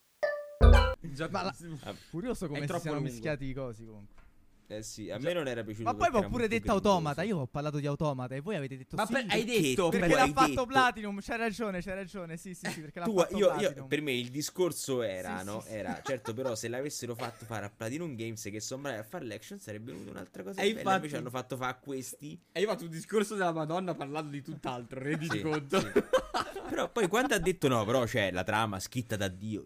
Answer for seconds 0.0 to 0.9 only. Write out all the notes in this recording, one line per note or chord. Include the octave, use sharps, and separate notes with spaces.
D5
G1 D#2 B4 D6
C5 G5 B5 E6 F6